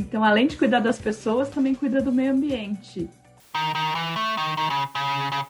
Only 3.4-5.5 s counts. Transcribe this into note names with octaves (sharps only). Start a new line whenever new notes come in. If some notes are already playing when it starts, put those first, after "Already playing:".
D#3
D#3
E3
A3
D#3
D#3
C#3
C#3
C#3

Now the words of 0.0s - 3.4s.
Então, além de cuidar das pessoas, também cuida do meio ambiente.